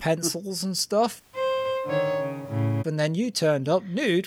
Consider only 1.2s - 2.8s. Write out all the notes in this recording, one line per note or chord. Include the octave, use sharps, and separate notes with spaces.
C5
D3 D#3 C#5
C#3
A2 C#3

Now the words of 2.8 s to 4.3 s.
and then you turned up nude